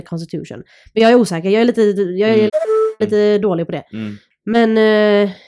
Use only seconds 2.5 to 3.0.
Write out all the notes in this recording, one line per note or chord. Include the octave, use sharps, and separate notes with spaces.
D#5
E5
A4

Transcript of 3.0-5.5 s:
lite dålig på det. mm. Men eh,